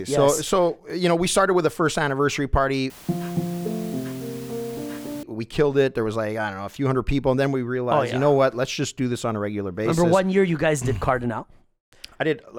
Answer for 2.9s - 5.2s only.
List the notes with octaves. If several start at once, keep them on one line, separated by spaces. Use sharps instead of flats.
F3
F3
A3
C3
A#3
A#3
D4
D4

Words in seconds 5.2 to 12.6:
We killed it. There was like I don't know a few hundred people, and then we realized, Oh, yeah. you know what? Let's just do this on a regular basis. Remember one year you guys did Cardinal? I did.